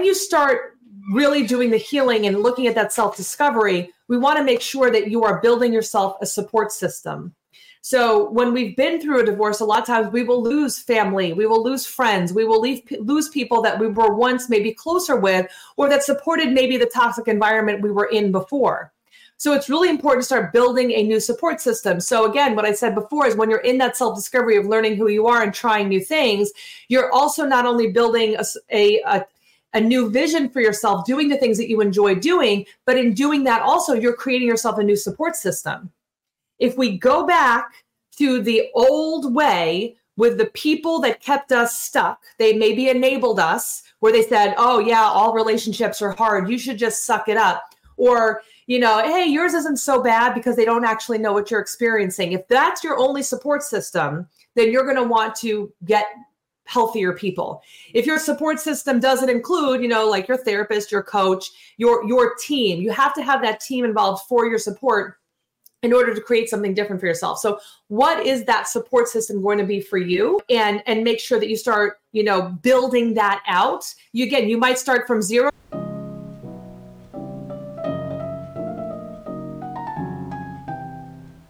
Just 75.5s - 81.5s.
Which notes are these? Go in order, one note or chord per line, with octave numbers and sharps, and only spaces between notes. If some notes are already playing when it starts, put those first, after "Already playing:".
C#3 F3 G#3 D#5
B2 F#3 B3 E4
C#3 E3 G3 C4 D5
D5
E5
F#2 C#3 F3 D#5
D#5
E5
A#2 F3 A3 D4 E5
F5
E5
D#5
C#3 F#3 A#3 D#4 D#5
F#5
A#5
A5
F2 C#3 F#3 G#5
G#5
E2 C3 E3 G5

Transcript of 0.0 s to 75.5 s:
you start really doing the healing and looking at that self discovery, we want to make sure that you are building yourself a support system. So when we've been through a divorce, a lot of times we will lose family, we will lose friends, we will leave, lose people that we were once maybe closer with, or that supported maybe the toxic environment we were in before. So it's really important to start building a new support system. So again, what I said before is when you're in that self discovery of learning who you are and trying new things, you're also not only building a, a, a new vision for yourself, doing the things that you enjoy doing. But in doing that, also, you're creating yourself a new support system. If we go back to the old way with the people that kept us stuck, they maybe enabled us where they said, oh, yeah, all relationships are hard. You should just suck it up. Or, you know, hey, yours isn't so bad because they don't actually know what you're experiencing. If that's your only support system, then you're going to want to get healthier people. If your support system doesn't include, you know, like your therapist, your coach, your your team, you have to have that team involved for your support in order to create something different for yourself. So what is that support system going to be for you and and make sure that you start, you know, building that out. You again, you might start from zero,